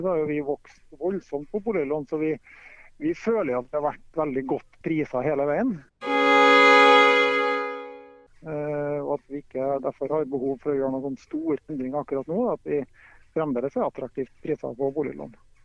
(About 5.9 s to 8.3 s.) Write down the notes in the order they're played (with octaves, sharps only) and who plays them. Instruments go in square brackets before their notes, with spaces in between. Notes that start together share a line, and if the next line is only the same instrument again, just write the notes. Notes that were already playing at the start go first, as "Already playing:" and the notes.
[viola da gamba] C#4 G#4 B4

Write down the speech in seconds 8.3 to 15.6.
Eh, og at vi ikke derfor har behov for å gjøre noen store endringer akkurat nå. At vi fremdeles er attraktivt priser på boliglån.